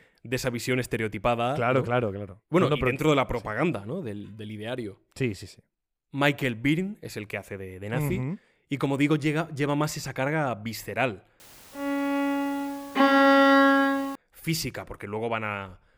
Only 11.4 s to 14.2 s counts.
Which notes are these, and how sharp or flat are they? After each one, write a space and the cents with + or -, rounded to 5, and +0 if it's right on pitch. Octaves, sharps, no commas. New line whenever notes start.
C#4 +20
C#4 -15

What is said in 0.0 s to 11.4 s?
de esa visión estereotipada. Claro, ¿no? claro, claro. Bueno, No, y dentro de la propaganda, ¿no? Del, del ideario. Sí, sí, sí. Michael Byrne es el que hace de, de nazi. Y como digo, llega, lleva más esa carga visceral,